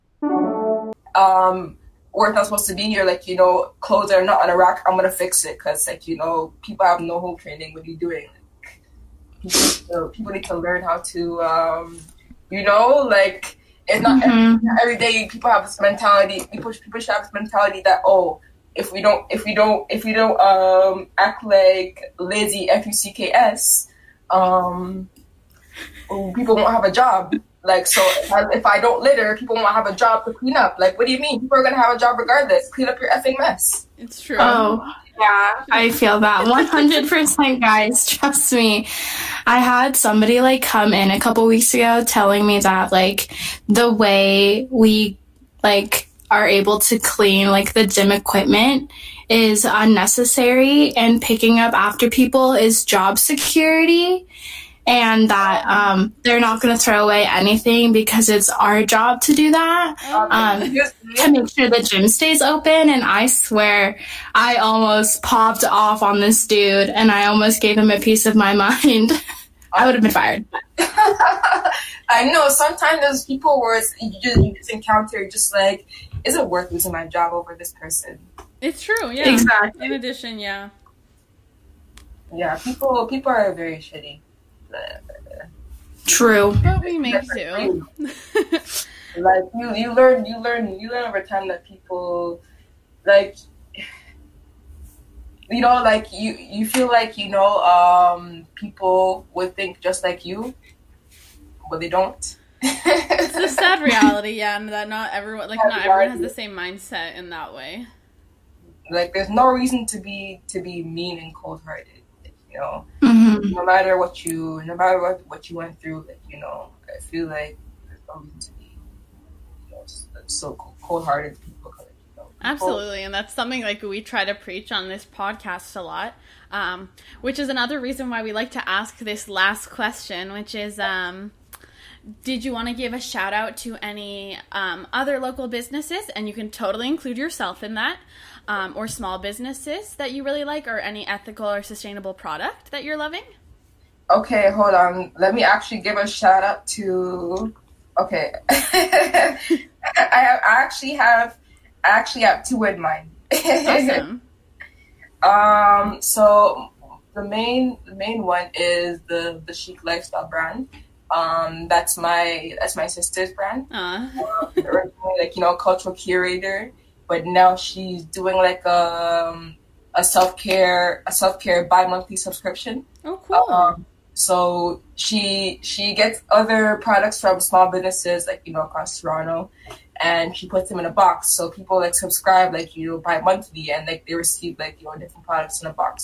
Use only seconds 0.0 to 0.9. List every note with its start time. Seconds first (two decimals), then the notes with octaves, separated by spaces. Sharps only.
0.22 D4
0.29 F#4
0.36 F#3
0.43 A3